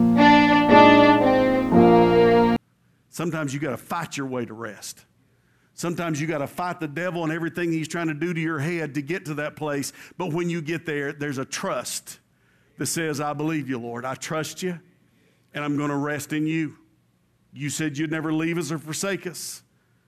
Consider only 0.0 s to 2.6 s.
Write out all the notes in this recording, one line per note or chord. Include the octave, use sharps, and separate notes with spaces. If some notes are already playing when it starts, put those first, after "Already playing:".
Already playing: A#2 F3 A#3 F4
D4
A#2 G#3 D4 D#4
C4
A#1 A#2 F3 A#3